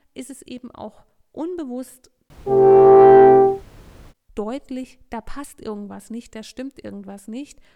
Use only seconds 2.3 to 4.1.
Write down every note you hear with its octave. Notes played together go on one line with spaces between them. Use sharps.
C3 A3 C4 E4 G4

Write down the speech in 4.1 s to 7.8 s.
deutlich, da passt irgendwas nicht, da stimmt irgendwas nicht.